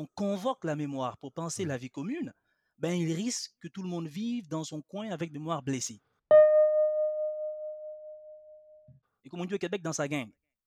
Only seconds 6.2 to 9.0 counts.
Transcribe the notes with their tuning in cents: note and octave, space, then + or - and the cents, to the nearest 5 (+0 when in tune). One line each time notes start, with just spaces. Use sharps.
D#5 -25